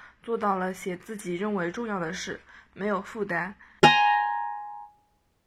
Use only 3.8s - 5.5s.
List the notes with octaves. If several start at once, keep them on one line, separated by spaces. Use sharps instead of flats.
G#5 A#5 C6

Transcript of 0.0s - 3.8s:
做到了写自己认为重要的事，没有负担。